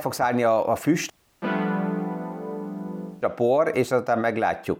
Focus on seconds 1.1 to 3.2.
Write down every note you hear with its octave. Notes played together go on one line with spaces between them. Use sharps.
F3 G3 A3 B3 D4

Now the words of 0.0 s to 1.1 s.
fog szállni a, a füst,